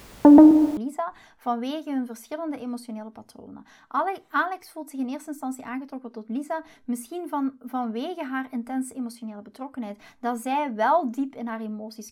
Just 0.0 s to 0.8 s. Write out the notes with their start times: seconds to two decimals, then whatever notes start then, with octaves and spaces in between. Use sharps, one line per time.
0.25 D4
0.38 D#4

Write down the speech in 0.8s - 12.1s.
Lisa vanwege hun verschillende emotionele patronen. Alex voelt zich in eerste instantie aangetrokken tot Lisa, misschien van, vanwege haar intense emotionele betrokkenheid, dat zij wel diep in haar emoties